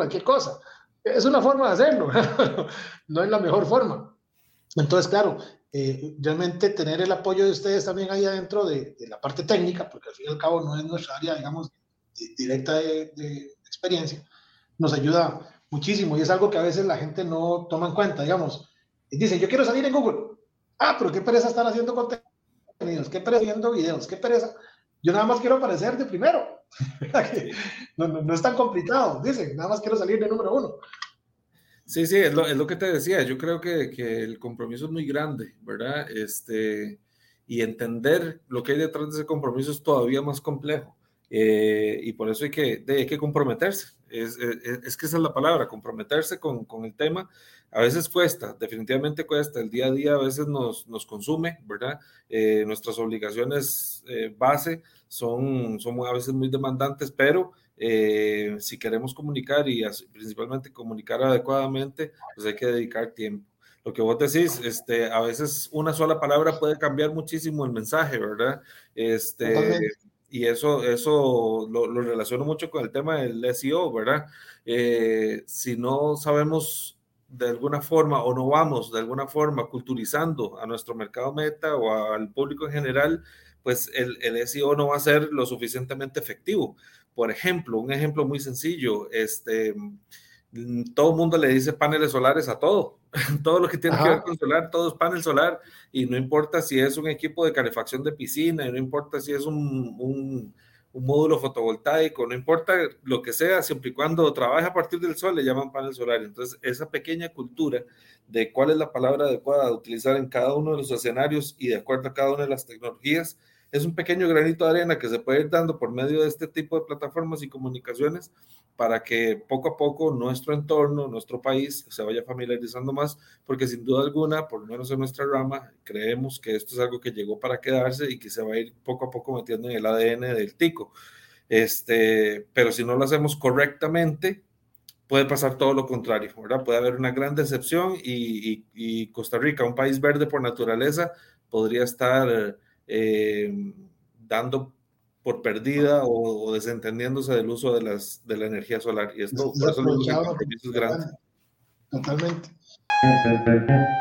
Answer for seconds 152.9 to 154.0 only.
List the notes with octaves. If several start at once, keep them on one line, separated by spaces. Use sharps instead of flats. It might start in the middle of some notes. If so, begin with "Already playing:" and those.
Already playing: G#5
C3
A#2
A#2
C#3 G5